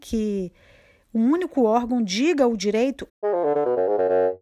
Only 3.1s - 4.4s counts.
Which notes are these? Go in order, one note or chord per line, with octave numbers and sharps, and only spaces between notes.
G#3
F3
D3
D3
B2
F#2
G#2
F#2
F#2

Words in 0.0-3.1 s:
que o único órgão diga o direito